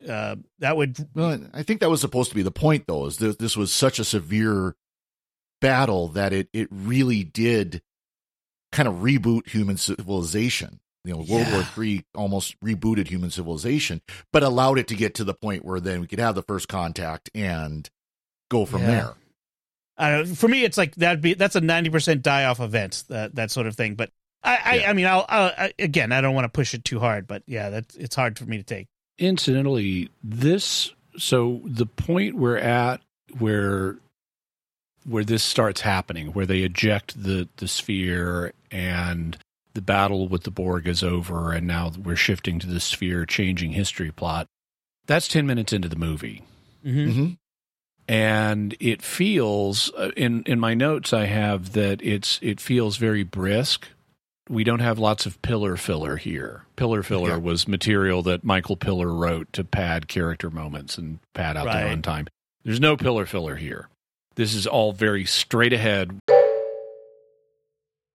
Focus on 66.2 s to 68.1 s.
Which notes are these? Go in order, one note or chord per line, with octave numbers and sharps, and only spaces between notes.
A4 B4 C#5 D5 G5